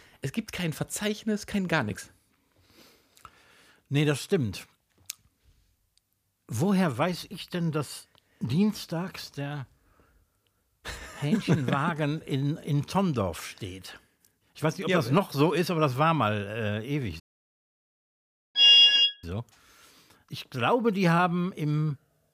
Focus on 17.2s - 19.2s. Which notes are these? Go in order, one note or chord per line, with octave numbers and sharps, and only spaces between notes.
G#6 F7